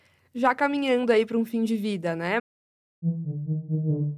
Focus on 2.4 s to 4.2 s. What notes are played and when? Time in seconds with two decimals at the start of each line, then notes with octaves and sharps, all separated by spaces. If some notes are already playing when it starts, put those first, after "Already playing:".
3.02 E3
3.24 D3
3.46 D#3
3.68 D#3
3.83 D#3
3.90 D3